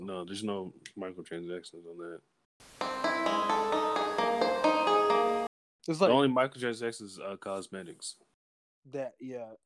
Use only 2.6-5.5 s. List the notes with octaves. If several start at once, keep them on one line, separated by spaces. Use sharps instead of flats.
C4
E4
G#3
A4
D#4
G#4
A#3
C5
D#4
G#4
A#3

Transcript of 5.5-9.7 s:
It's like the like only microtransactions is uh, cosmetics. that, yeah.